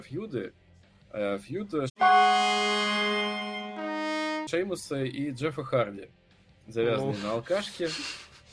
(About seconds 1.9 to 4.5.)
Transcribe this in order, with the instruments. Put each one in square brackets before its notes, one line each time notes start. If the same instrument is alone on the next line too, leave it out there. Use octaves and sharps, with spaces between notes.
[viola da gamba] G#3 [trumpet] G#4 [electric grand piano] F#5 C#6 [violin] C6
[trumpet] D#4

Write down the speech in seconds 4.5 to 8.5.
Шеймуса и Джеффа Харди, завязанные ну. на алкашке.